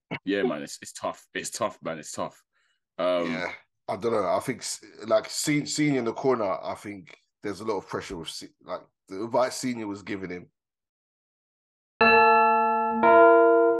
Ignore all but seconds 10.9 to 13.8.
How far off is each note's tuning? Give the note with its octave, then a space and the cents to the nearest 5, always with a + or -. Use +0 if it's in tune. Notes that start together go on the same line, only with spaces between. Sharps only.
A#3 -40 A5 -30 E6 +25
E4 +40 A#4 -5